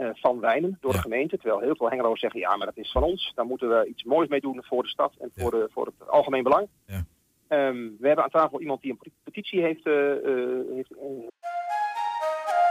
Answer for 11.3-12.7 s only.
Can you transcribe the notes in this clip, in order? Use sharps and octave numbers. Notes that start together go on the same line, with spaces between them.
F5
G#5
A#5
D#5
G#5
F5